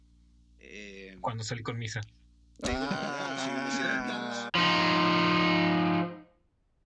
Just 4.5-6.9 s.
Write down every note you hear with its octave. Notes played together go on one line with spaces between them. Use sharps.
F3 D#4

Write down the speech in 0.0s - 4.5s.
Eh, Cuando salí con misa. Sí, Ah.